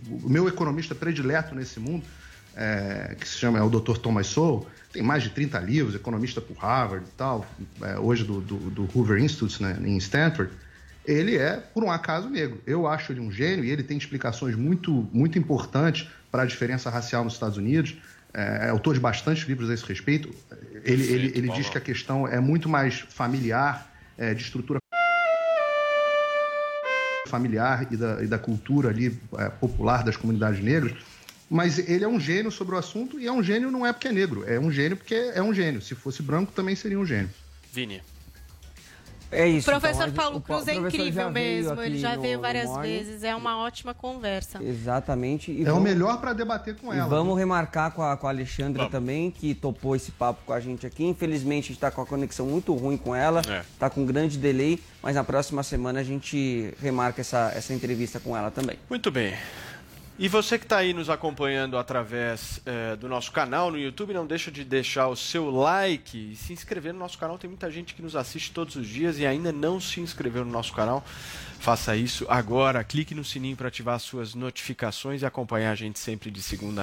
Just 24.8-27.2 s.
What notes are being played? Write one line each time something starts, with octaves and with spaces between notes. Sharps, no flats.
F5
E5
D5
C5